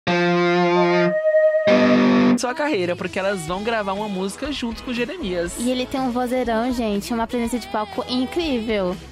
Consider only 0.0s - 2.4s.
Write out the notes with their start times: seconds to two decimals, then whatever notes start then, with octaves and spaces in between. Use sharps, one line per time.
0.08 F3
0.75 D#5
1.68 G3 B3